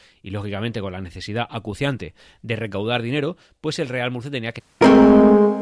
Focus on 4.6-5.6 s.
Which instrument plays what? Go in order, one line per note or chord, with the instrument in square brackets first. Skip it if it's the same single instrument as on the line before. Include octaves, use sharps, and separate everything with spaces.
[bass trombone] G#3 [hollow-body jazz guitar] A3 C4 A#4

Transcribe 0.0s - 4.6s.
y lógicamente con la necesidad acuciante de recaudar dinero, pues el Real Murcia tenía que